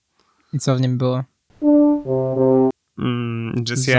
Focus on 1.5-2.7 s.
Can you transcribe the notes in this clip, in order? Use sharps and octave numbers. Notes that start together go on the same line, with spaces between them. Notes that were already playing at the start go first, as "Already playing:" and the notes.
D4
C3
C3